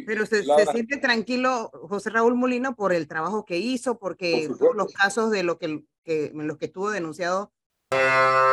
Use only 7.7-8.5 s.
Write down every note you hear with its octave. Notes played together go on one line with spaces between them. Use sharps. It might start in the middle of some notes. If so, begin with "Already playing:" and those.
C3